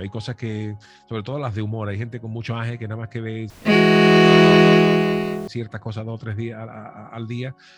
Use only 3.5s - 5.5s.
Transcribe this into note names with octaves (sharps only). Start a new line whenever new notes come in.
E3 G#3 F#4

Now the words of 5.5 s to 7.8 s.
ciertas cosas dos o tres días al, día,